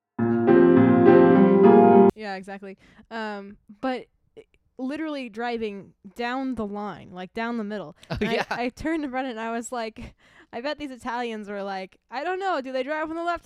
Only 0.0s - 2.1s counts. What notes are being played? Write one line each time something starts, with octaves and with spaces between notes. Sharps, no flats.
A#2
F3 C4 G4
A#2
F3 C4 G4
G3
A#3 F4 G#4
G3